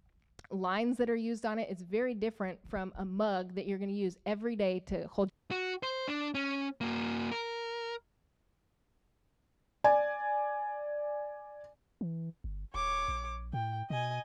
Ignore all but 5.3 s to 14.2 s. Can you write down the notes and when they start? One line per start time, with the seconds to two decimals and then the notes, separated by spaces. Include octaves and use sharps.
5.51 F#4
5.83 C5
6.08 D4
6.34 C#4
6.81 A#3 F#4
7.31 A#4
9.84 D5 G#5
12.01 E3
12.44 G1
12.74 D#1 C#5 D6
13.08 A#1
13.53 A2 G5
13.90 B2 D#5 G#5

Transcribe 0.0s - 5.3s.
lines that are used on it. It's very different from a mug that you're going to use every day to hold